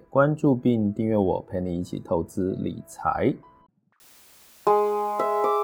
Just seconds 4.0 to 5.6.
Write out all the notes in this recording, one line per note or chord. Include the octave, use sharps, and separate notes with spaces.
G#3
E5
D6